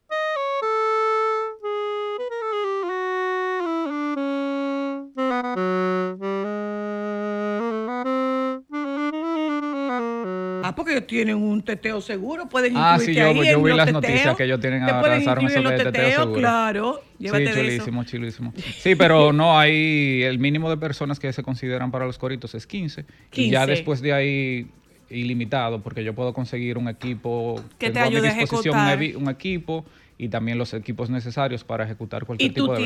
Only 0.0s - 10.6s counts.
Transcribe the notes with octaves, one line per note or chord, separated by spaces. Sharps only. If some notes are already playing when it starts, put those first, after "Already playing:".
D#5
C#5
A4
G#4
B4
A#4
A4
G#4
G4
F4
F#4
F4
E4
C#4
D4
C#4
C4
B3
B3
F#3
G3
G#3
A#3
A3
B3
C4
D4
C#4
D4
D#4
E4
D#4
D4
D4
C#4
B3
A#3
F#3